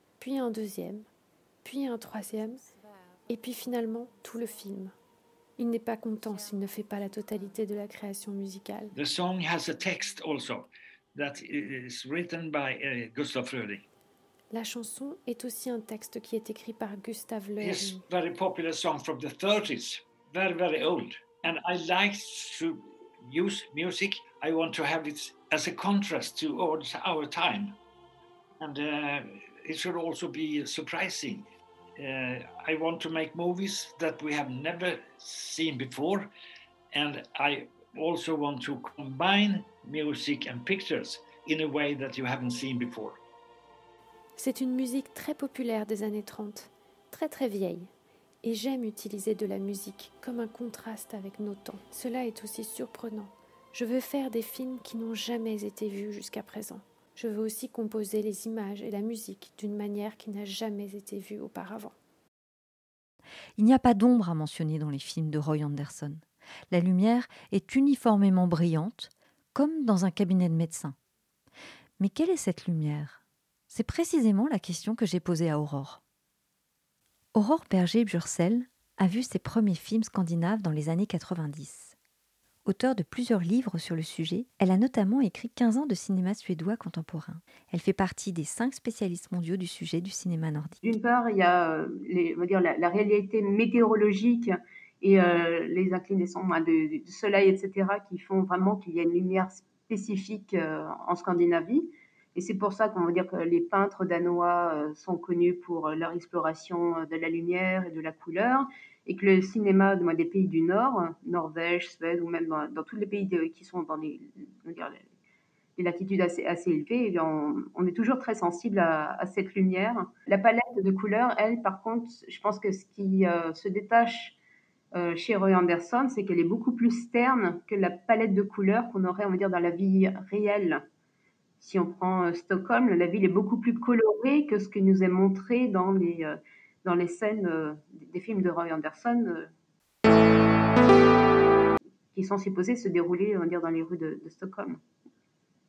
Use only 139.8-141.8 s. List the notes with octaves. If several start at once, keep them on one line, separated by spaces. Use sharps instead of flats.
A1 A2 E3 A3
B3
G4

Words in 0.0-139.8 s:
puis un deuxième, puis un troisième, et puis finalement tout le film. Il n'est pas content s'il ne fait pas la totalité de la création musicale. The song has a text also that is written by uh, Gustav Fröding. La chanson est aussi un texte qui est écrit par Gustav Löring. It's very popular song from the 30s, very very old, and I like to use music. I want to have it as a contrast to our time, and uh, it should also be surprising. Uh, I want to make movies that we have never seen before, and I also want to combine music and pictures in a way that you haven't seen before. C'est une musique très populaire des années 30, très très vieille. Et j'aime utiliser de la musique comme un contraste avec nos temps. Cela est aussi surprenant. Je veux faire des films qui n'ont jamais été vus jusqu'à présent. Je veux aussi composer les images et la musique d'une manière qui n'a jamais été vue auparavant. Il n'y a pas d'ombre à mentionner dans les films de Roy Anderson. La lumière est uniformément brillante, comme dans un cabinet de médecin. Mais quelle est cette lumière? C'est précisément la question que j'ai posée à Aurore. Aurore Berger-Burcel a vu ses premiers films scandinaves dans les années 90. Auteur de plusieurs livres sur le sujet, elle a notamment écrit 15 ans de cinéma suédois contemporain. Elle fait partie des cinq spécialistes mondiaux du sujet du cinéma nordique. D'une part, il y a euh, la réalité météorologique et euh, les inclinaisons hein, du soleil, etc., qui font vraiment qu'il y a une lumière spécifique euh, en Scandinavie. Et c'est pour ça qu'on va dire que les peintres danois euh, sont connus pour leur exploration de la lumière et de la couleur et que le cinéma des pays du Nord, Norvège, Suède ou même dans, tous les pays qui sont dans les, les latitudes assez, assez élevées, on, on, est toujours très sensible à, à, cette lumière. La palette de couleurs, elle, par contre, je pense que ce qui euh, se détache euh, chez Roy Anderson, c'est qu'elle est beaucoup plus terne que la palette de couleurs qu'on aurait, on va dire, dans la vie réelle. Si on prend euh, Stockholm, la ville est beaucoup plus colorée que ce qui nous est montré dans les dans les scènes euh, des films de Roy Anderson euh,